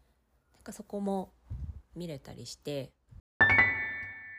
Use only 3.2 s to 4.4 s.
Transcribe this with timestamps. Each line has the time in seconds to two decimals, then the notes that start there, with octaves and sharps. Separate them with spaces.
3.41 A6
3.50 C#7
3.58 B6